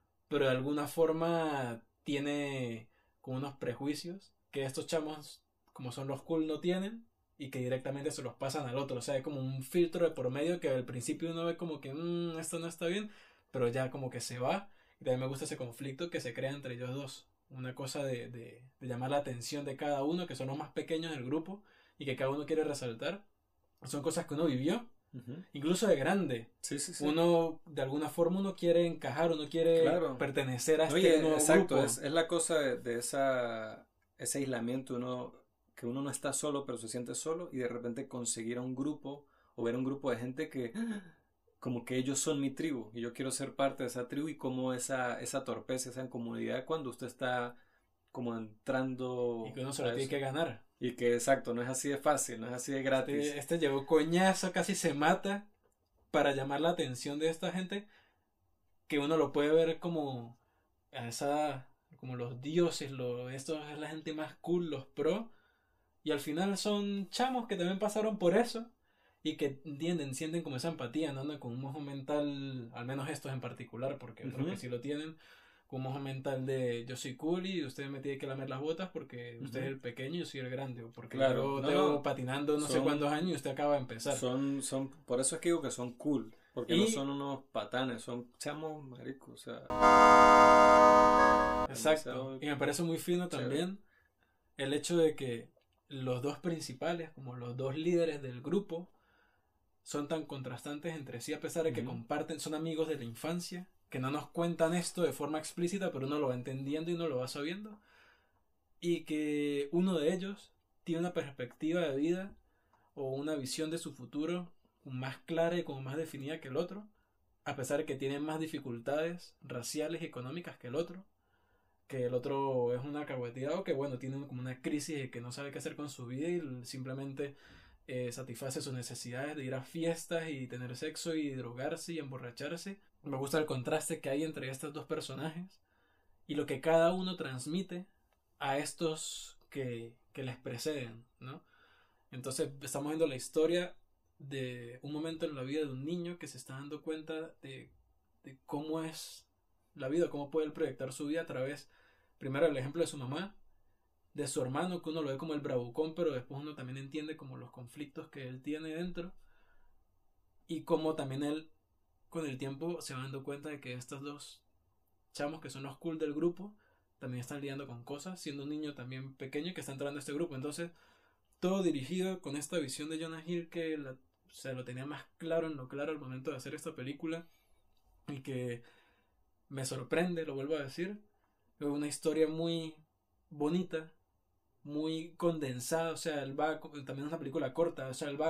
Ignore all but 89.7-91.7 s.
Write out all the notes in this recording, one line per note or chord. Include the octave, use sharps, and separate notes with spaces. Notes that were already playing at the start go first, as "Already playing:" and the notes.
Already playing: G#3 B3 D#4
F5
C#5
C#5